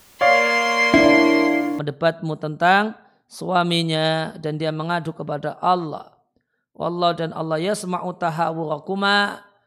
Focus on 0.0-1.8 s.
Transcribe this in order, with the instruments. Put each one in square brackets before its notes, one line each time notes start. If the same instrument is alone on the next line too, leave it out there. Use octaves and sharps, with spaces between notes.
[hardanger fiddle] A#3 C6 [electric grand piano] C#5 D5 F5
[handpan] D4 [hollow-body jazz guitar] E4